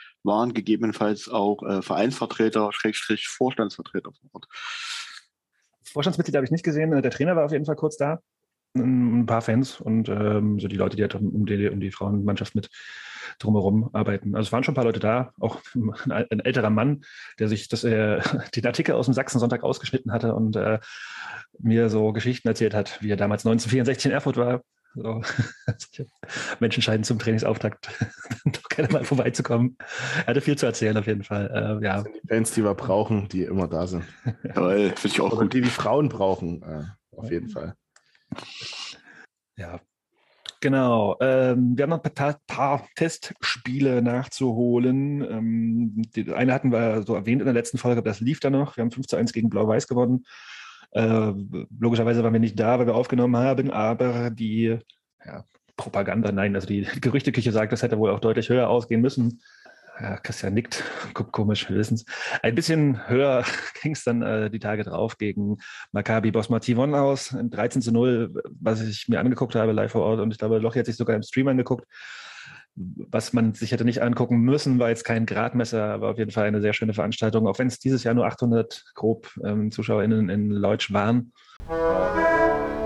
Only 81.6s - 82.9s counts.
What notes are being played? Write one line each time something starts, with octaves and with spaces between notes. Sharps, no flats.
E3
F#2
G#3
E4
D3
D2
A3